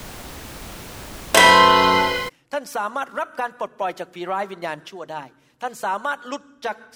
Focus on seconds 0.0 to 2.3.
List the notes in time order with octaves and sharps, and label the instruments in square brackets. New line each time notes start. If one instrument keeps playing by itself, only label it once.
[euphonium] F#2 [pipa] A3 [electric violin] B4 C6 [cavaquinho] C5 B5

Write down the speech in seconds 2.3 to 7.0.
ท่านสามารถรับการปลดปล่อยจากผีร้ายวิญญาณชั่วได้ท่านสามารถหลุดจาก